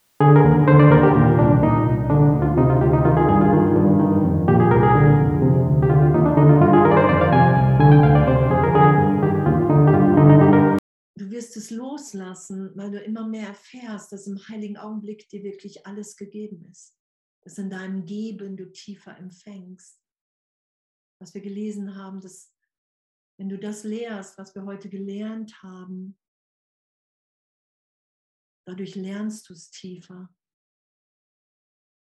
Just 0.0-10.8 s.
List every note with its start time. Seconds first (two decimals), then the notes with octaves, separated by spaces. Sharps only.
0.20 D3 G#4
0.36 A#4
0.44 D#2
0.68 D3 C5
0.80 D5
0.91 D#2 A#4
1.03 G4
1.15 A#2
1.39 C2 D4
1.63 A#2 D#4
1.87 C2
2.10 D3 D4
2.34 D2
2.42 F4
2.57 C3 D#4
2.70 F4
2.81 D2 G4
2.93 D#4
3.05 D#3 F4
3.17 G#4
3.29 G2 G#4
3.41 F4
3.53 D#3
3.76 G2
4.00 D#3
4.24 F2
4.48 A#2 G4
4.60 G#4
4.71 C2 A#4
4.83 G#4
4.95 D3
5.19 F2
5.42 C3
5.67 D2
5.83 G4
5.90 D3 F4
6.02 F4
6.14 D#2 D#4
6.26 D4
6.37 D3 D#4
6.49 F4
6.61 G2 F4
6.73 G#4
6.85 D#3 A#4
6.91 D5
6.97 C5
7.09 F2 D5
7.21 F5
7.33 C3 G#5
7.57 C2
7.80 D3 G#5
7.92 G5
8.03 D2 F5
8.15 D5
8.27 C3 C5
8.51 F2 G#4
8.64 A#4
8.75 D3 G#4
8.98 G2
9.22 D#3 G4
9.46 D#2 F4
9.70 D3 D#4
9.87 G4
9.93 G2 F4
10.17 D3 D#4
10.29 D#4
10.41 G2 G4
10.53 A#4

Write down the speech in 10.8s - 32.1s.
du wirst es loslassen, weil du immer mehr erfährst, dass im heiligen Augenblick dir wirklich alles gegeben ist. Dass in deinem Geben du tiefer empfängst. Was wir gelesen haben, dass wenn du das lehrst, was wir heute gelernt haben, dadurch lernst du es tiefer.